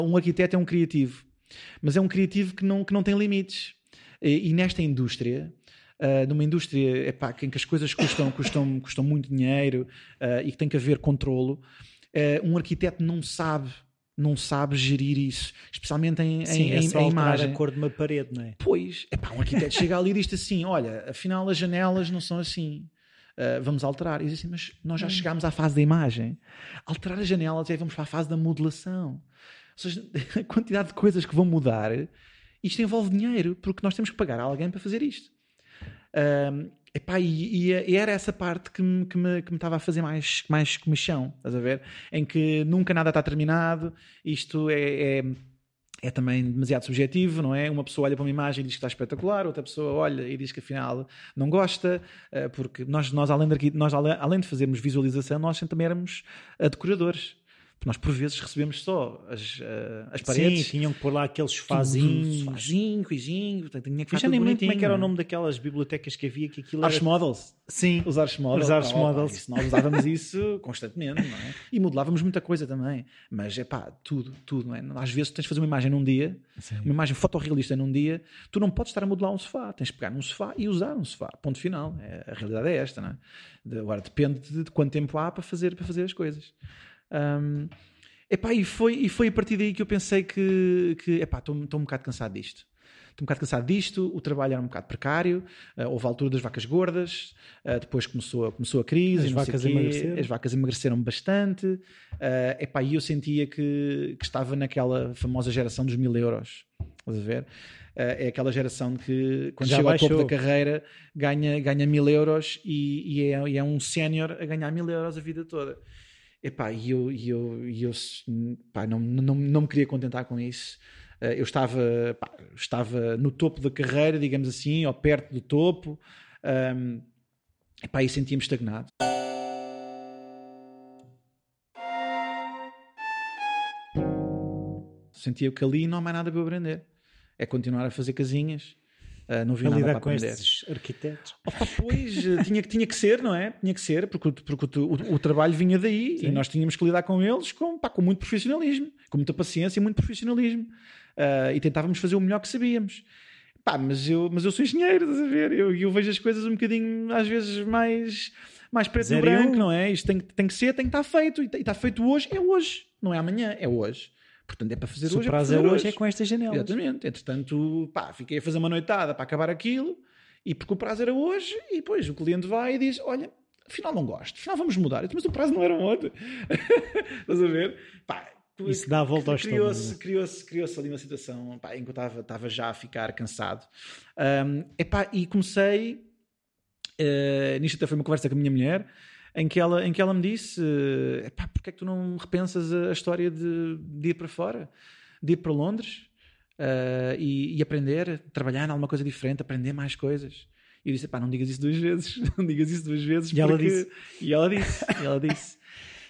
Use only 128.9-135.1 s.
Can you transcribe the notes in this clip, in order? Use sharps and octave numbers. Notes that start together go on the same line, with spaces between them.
C3 D4 F#5
C4 F5 A#5
A5
G#5
G1 D#3 F#3 C4